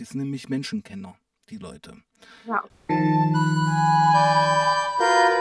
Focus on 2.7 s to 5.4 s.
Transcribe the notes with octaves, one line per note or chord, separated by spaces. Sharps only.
D#3 F3 A5
B5 F#6
G#5
D5 G6
F4 F#4 A#4 B4 G6